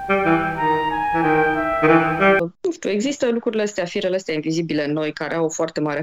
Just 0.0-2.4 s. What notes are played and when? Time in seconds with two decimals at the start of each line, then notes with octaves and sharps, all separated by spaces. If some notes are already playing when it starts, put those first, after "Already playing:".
Already playing: G5
0.09 G3
0.25 E3
0.57 D#3 A#5
0.91 G#5
1.14 E3
1.22 D#3 G5
1.56 E5
1.83 D#3
1.87 E3 G5
2.20 G3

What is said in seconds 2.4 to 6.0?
nu știu, există lucrurile astea, firele astea invizibile în noi, care au o foarte mare